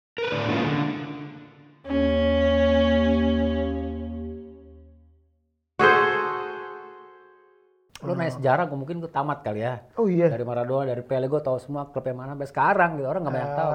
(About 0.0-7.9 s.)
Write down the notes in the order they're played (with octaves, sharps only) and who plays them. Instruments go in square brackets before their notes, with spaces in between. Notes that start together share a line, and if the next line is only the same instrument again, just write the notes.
[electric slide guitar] A#4 B4
A2 D3 D5
E3 G#3 A#3 C#4 E4 F4
D3
[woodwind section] D#2 [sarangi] C#4
[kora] F#4 G#4 A4 C5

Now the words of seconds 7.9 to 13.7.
Lu nanya sejarah, gue mungkin gue tamat kali ya. Oh iya. Dari Maradona, dari Pele, gue tahu semua klub yang mana sampai sekarang gitu. Orang nggak banyak Ah, tahu.